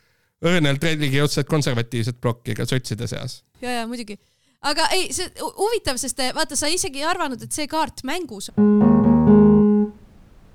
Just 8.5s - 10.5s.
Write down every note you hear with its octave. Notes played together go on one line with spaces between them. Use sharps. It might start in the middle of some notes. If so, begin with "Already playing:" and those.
G#3
D#2
D#2
G#3